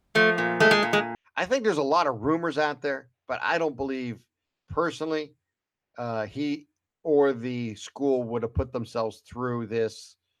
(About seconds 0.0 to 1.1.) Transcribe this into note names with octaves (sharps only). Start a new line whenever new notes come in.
F3 A3
A#2
G#3 A3
G#3
A#2
G#3